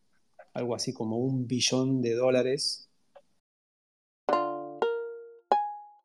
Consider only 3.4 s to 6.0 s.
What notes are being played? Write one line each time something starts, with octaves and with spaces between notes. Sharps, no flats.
D3 F4
A#4
G#5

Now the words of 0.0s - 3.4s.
algo así como un billón de dólares